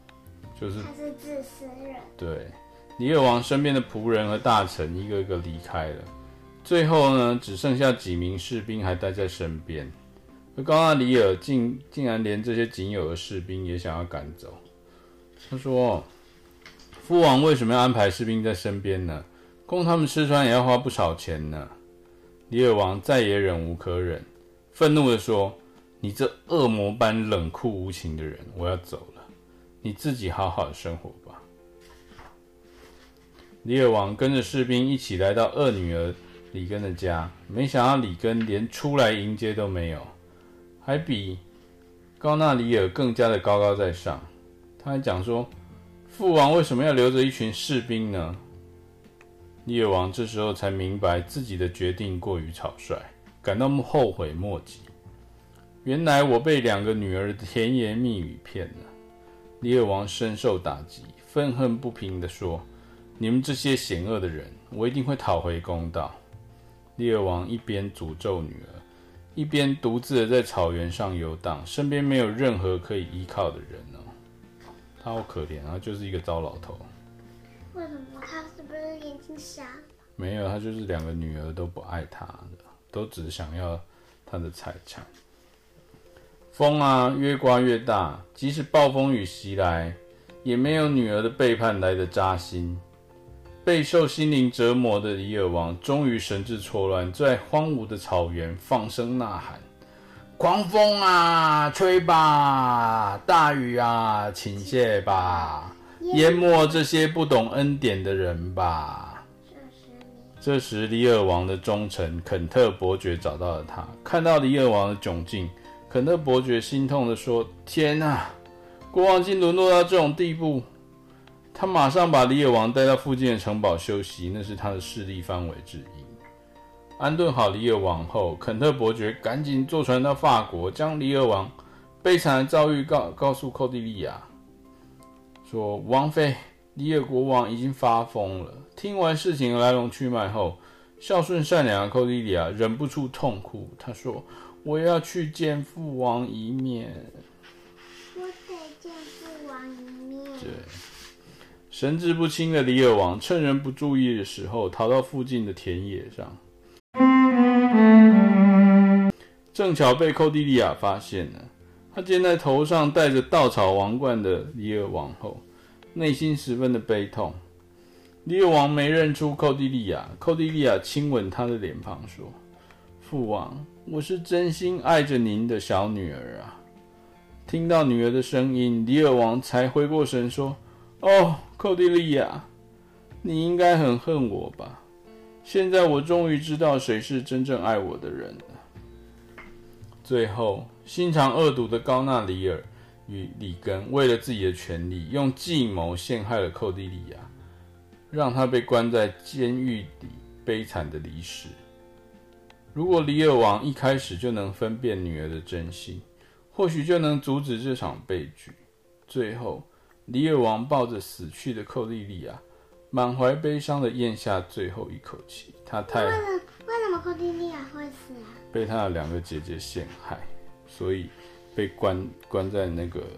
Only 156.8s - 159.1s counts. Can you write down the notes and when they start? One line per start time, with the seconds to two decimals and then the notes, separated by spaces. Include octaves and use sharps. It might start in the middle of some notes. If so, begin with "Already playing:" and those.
156.96 C4
157.35 B3
157.75 A3
158.14 G3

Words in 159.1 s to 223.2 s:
正巧被寇蒂利亚发现了。他见在头上戴着稻草王冠的李尔王后，内心十分的悲痛。李尔王没认出寇蒂利亚，寇蒂利亚亲吻他的脸庞，说：“父王，我是真心爱着您的小女儿啊。”听到女儿的声音，李尔王才回过神，说：“哦，寇蒂利亚。”你应该很恨我吧？现在我终于知道谁是真正爱我的人了。最后，心肠恶毒的高纳里尔与里根为了自己的权利，用计谋陷害了寇蒂利亚，让他被关在监狱里，悲惨的离世。如果里尔王一开始就能分辨女儿的真心，或许就能阻止这场悲剧。最后，里尔王抱着死去的寇蒂利亚。满怀悲伤的咽下最后一口气，他太……为什么为什么寇蒂利亚会死啊？被他的两个姐姐陷害，所以被关关在那个